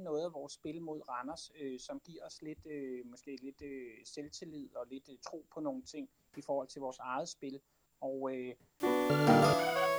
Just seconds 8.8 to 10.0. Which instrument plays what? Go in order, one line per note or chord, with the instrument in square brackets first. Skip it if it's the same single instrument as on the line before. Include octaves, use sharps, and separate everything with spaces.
[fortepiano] B3 F#4 [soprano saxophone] D4
[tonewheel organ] D3 F6
[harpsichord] A#2 [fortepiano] G3 D#4 G5
[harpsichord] E3 E4 [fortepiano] F5 D6 D#6
[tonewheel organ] F#5
[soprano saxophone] C#5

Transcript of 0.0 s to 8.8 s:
noget af vores spil mod Randers, øh, som giver os lidt, øh, måske lidt øh, selvtillid og lidt øh, tro på nogle ting i forhold til vores eget spil. Og, øh,